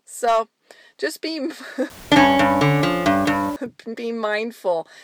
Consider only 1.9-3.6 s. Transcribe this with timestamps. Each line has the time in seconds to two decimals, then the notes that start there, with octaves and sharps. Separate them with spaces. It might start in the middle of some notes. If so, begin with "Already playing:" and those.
2.12 D4
2.16 G2 C#4
2.39 G2
2.61 D3
2.83 F3
3.06 G2
3.27 G2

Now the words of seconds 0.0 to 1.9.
So just be